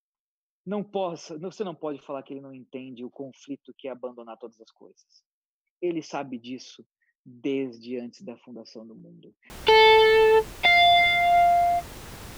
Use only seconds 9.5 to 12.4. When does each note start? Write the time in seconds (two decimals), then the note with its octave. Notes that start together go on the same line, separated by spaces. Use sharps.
9.68 A4
10.65 F5